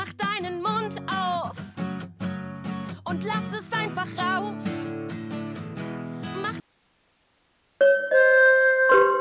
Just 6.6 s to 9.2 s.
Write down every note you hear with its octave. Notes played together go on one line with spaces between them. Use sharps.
C#5
C5 D#5
G4 B4 C6